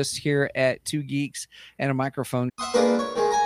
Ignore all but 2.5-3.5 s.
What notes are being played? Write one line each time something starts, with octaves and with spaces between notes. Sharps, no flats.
E5 F#5 C6 D#6
D3 G#3 A#3 F4 A#4 B4
C#5
D#3 G#3
G#5 A#5